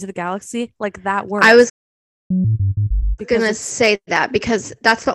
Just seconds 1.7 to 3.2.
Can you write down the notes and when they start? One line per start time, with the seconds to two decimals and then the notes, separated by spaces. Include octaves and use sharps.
2.30 F#3
2.44 A2
2.59 G2
2.77 G#2
2.90 G1
3.02 G1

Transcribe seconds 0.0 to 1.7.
of the Galaxy, like that works. I was